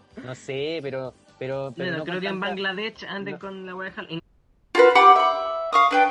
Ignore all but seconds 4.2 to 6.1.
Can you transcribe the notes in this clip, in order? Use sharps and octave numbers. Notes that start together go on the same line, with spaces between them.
F4 F#4 G#4 B4
G4 F#5 B5 D6
E5 B5
F5 C#6 D#6
D4 B4 G5